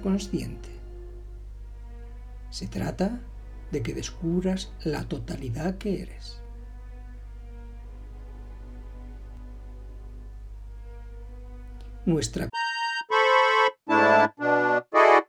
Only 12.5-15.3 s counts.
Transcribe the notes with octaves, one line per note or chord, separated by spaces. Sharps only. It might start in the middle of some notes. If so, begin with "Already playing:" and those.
A#5 G6
A4 C5 B5 C#6
G#2 A3 D4 E4 A5
B2 D4
E4 F#4 G#4 A4 D5 D#5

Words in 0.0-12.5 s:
consciente. Se trata de que descubras la totalidad que eres. Nuestra